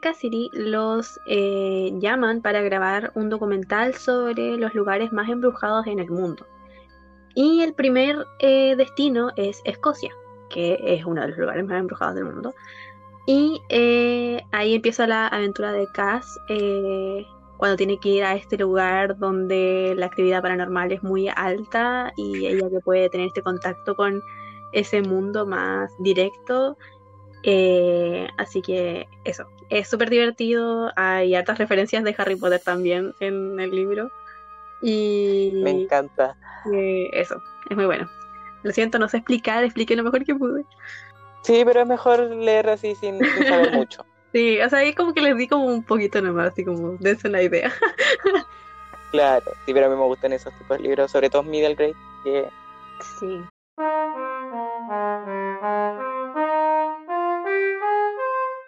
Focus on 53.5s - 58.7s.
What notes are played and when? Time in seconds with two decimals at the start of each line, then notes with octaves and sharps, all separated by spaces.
53.78 D#4
54.15 C4
54.52 A#3
54.88 G#3
55.25 G3
55.62 G#3
55.98 C4
56.35 D#4
57.08 F4
57.45 G4
57.81 G#4
58.19 C5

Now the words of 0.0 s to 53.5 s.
Cassidy los eh, llaman para grabar un documental sobre los lugares más embrujados en el mundo. Y el primer eh, destino es Escocia que es uno de los lugares más embrujados del mundo. Y eh, ahí empieza la aventura de Cass eh, cuando tiene que ir a este lugar donde la actividad paranormal es muy alta y ella que puede tener este contacto con ese mundo más directo. Eh, así que eso, es súper divertido. Hay hartas referencias de Harry Potter también en el libro. Y me encanta. eso, es muy bueno. Lo siento, no sé explicar, expliqué lo mejor que pude. Sí, pero es mejor leer así sin, saber mucho. Sí, o sea, ahí como que les di como un poquito nomás, así como dense una idea. claro, sí, pero a mí me gustan esos tipos de libros, sobre todo middle grade, que sí.